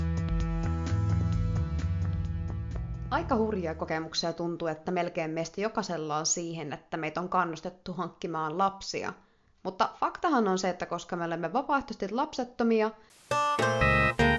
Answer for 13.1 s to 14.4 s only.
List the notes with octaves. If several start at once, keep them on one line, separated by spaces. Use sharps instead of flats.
D4
A#2 A3 C5
C#2 D#5 E5
D2 A2 G#3 A#3 G5 A#5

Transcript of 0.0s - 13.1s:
Aika hurjia kokemuksia tuntuu, että melkein meistä jokaisella on siihen, että meitä on kannustettu hankkimaan lapsia. Mutta faktahan on se, että koska me olemme vapaaehtoisesti lapsettomia,